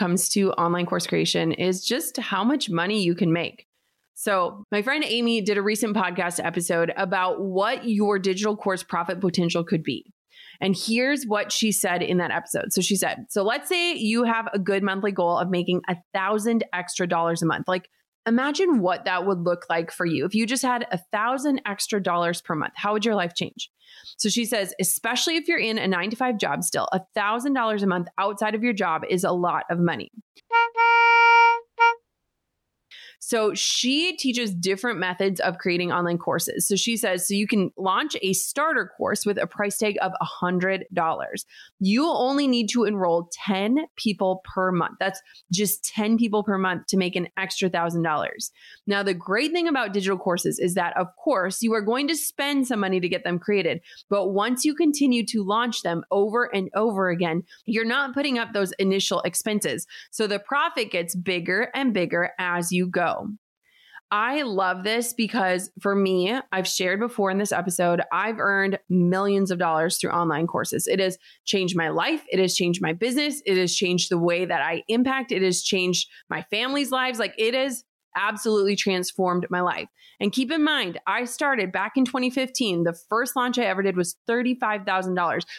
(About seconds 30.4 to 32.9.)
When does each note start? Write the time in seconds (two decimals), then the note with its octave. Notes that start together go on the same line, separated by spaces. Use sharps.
30.53 A#4
30.77 A#4
31.80 A#4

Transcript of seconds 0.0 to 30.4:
comes to online course creation is just how much money you can make. So, my friend Amy did a recent podcast episode about what your digital course profit potential could be. And here's what she said in that episode. So she said, so let's say you have a good monthly goal of making a thousand extra dollars a month. Like imagine what that would look like for you. If you just had a thousand extra dollars per month, how would your life change? So she says, especially if you're in a nine to five job still, a $1,000 a month outside of your job is a lot of money.